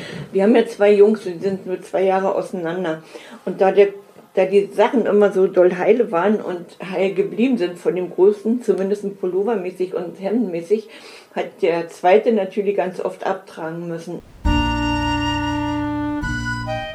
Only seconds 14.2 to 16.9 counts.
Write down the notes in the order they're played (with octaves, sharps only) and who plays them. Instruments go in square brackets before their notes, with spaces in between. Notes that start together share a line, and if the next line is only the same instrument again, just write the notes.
[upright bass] A#1 E2 [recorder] D4 [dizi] A#5
[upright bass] A#1 [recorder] B5 [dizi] F#6
[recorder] D#5 [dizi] G5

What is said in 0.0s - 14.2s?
Wir haben ja zwei Jungs, die sind nur zwei Jahre auseinander. Und da, der, da die Sachen immer so doll heile waren und heil geblieben sind von dem Großen, zumindest Pullovermäßig und Hemdenmäßig, hat der Zweite natürlich ganz oft abtragen müssen.